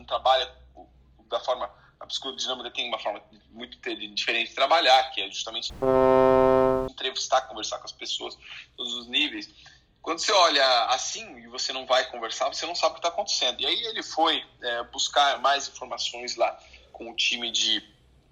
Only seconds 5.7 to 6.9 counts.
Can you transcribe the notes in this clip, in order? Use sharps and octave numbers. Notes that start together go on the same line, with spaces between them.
C3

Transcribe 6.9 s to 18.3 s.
entrevistar, conversar com as pessoas, todos os níveis. Quando você olha assim e você não vai conversar, você não sabe o que está acontecendo. E aí ele foi é, buscar mais informações lá com o time de